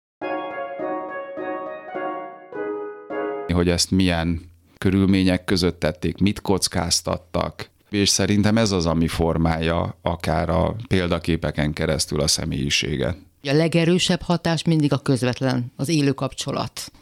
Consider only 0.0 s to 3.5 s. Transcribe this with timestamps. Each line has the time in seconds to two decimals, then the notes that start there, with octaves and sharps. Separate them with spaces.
0.21 D#4 F#4 C#5 F5 G#5
0.51 C#5 F5
0.79 D#4 F#4 C#5 D#5
1.09 C#5
1.37 D#4 F#4 C#5 D#5
1.66 D#5
1.88 F#5
1.94 D#4 F#4 C#5 F5
2.52 D#4 G#4 B4
3.10 D#4 G#4 B4 C#5 F5